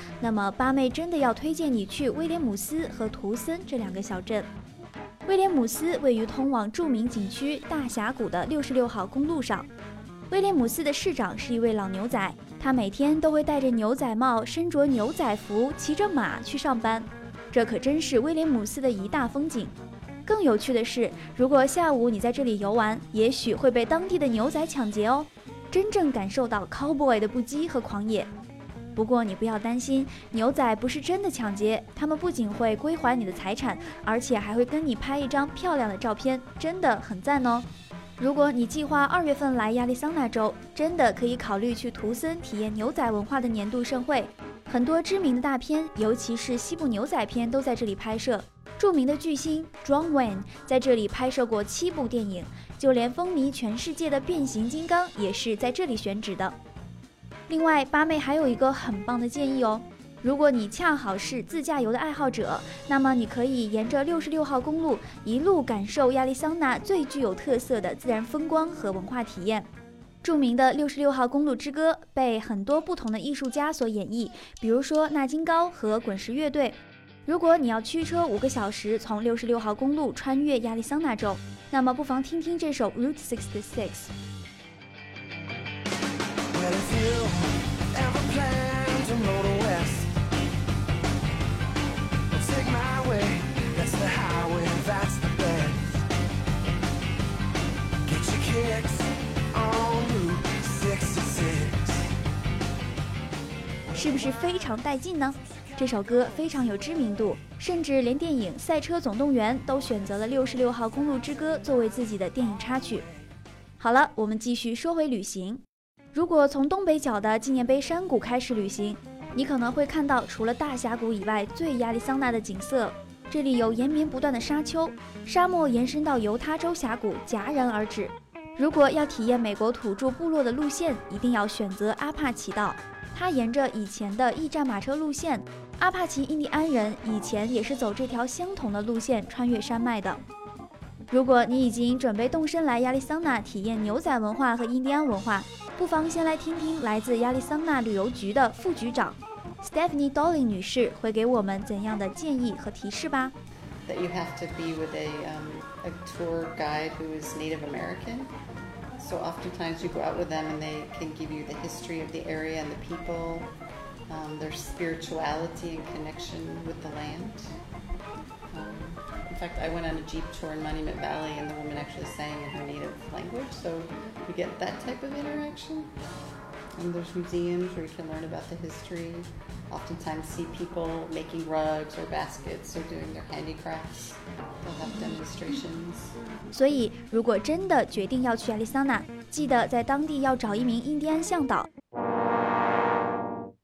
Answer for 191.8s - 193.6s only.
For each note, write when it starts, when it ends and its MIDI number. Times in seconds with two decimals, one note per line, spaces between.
191.94 193.45 35
191.94 193.45 43
191.94 193.45 46
191.94 193.45 58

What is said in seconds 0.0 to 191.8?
那么八妹真的要推荐你去威廉姆斯和图森这两个小镇。威廉姆斯位于通往著名景区大峡谷的六十六号公路上。威廉姆斯的市长是一位老牛仔，他每天都会戴着牛仔帽，身着牛仔服，骑着马去上班。这可真是威廉姆斯的一大风景。更有趣的是，如果下午你在这里游玩，也许会被当地的牛仔抢劫哦。真正感受到 cowboy 的不羁和狂野。不过你不要担心，牛仔不是真的抢劫，他们不仅会归还你的财产，而且还会跟你拍一张漂亮的照片，真的很赞哦。如果你计划二月份来亚利桑那州，真的可以考虑去图森体验牛仔文化的年度盛会。很多知名的大片，尤其是西部牛仔片，都在这里拍摄。著名的巨星 John Wayne 在这里拍摄过七部电影。就连风靡全世界的变形金刚也是在这里选址的。另外，八妹还有一个很棒的建议哦，如果你恰好是自驾游的爱好者，那么你可以沿着六十六号公路一路感受亚利桑那最具有特色的自然风光和文化体验。著名的六十六号公路之歌被很多不同的艺术家所演绎，比如说纳金高和滚石乐队。如果你要驱车五个小时从六十六号公路穿越亚利桑那州。那么不妨听听这首 Route 66。是不是非常带劲呢？这首歌非常有知名度，甚至连电影《赛车总动员》都选择了《六十六号公路之歌》作为自己的电影插曲。好了，我们继续说回旅行。如果从东北角的纪念碑山谷开始旅行，你可能会看到除了大峡谷以外最亚利桑那的景色。这里有延绵不断的沙丘，沙漠延伸到犹他州峡谷戛然而止。如果要体验美国土著部落的路线，一定要选择阿帕奇道，它沿着以前的驿站马车路线。阿帕奇印第安人以前也是走这条相同的路线穿越山脉的。如果你已经准备动身来亚利桑那体验牛仔文化和印第安文化，不妨先来听听来自亚利桑那旅游局的副局长 Stephanie Dolling 女士会给我们怎样的建议和提示吧。That you have to be with a a tour guide who is Native American. So oftentimes you go out with them and they can give you the history of the area and the people. um, their spirituality and connection with the land. Um, in fact, I went on a Jeep tour in Monument Valley, and the woman actually sang in her native language, so you get that type of interaction. And there's museums where you can learn about the history. Oftentimes, see people making rugs or baskets or doing their handicrafts. They'll have demonstrations. 所以，如果真的决定要去亚利桑那，记得在当地要找一名印第安向导。